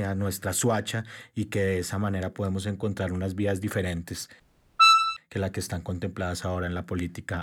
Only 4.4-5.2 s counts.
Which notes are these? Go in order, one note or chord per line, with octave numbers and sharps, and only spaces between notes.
E6